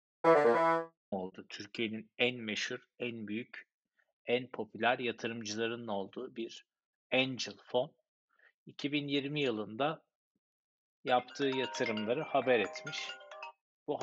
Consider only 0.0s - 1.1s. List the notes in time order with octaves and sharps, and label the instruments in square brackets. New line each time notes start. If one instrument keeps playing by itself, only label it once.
[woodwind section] E3
D3
A#2
E3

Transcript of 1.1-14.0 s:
oldu. Türkiye'nin en meşhur, en büyük, en popüler yatırımcıların olduğu bir angel fon 2020 yılında yaptığı yatırımları haber etmiş. Bu